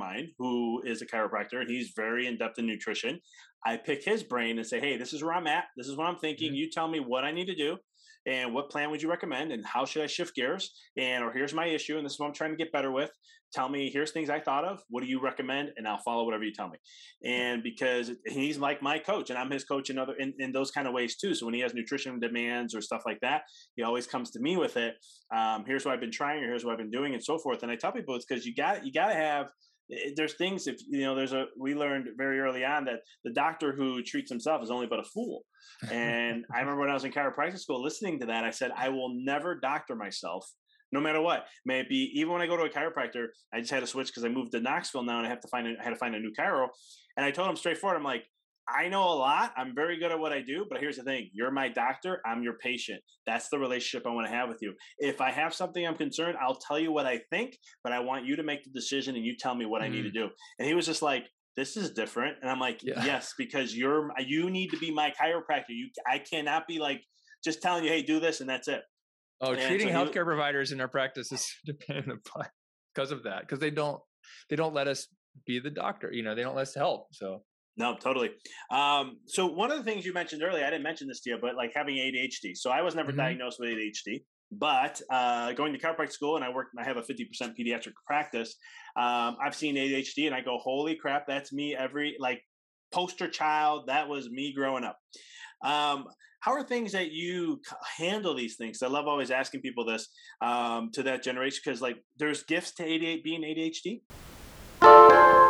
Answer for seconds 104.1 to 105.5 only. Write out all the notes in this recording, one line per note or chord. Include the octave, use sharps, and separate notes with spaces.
F4 A4 D5 C6
C5 G#5